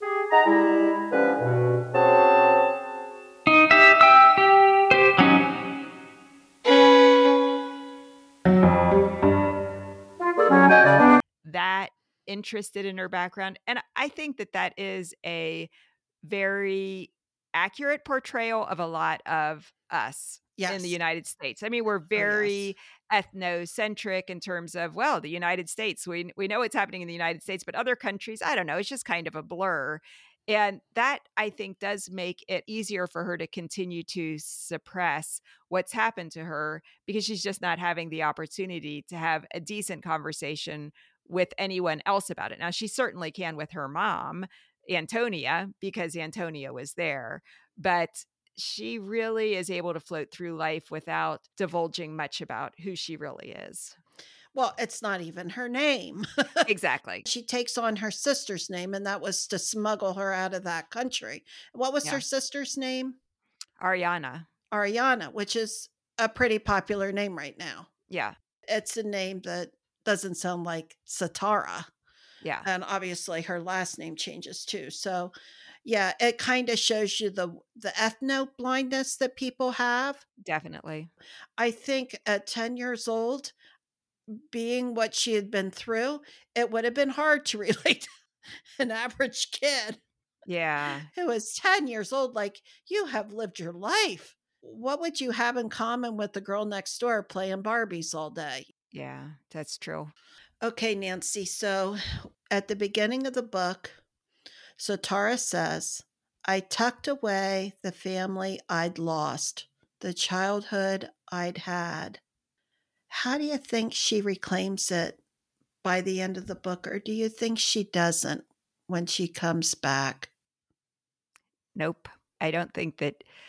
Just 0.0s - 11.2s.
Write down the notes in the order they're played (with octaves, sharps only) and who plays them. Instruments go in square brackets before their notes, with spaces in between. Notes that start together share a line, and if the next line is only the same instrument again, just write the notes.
[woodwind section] G4 G#4
D#4 G#4 F#5 A#5
G3 G#3 E4
D3 F3 G3 C#4 B4
G2 B2
C4 C#4 F#4 G#4 C5 A5
[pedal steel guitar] D#4
G4 E5
G5 E6
G4
G4 C5
F#3 C#4 D#4
[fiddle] C#4 B4
[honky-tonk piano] F#3
F2
G3
G2
[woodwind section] F4
A#3 G#4 A4 D5
F#3 C#4
F#4 D#5 G5 G#5
C#3 D5
B3 D4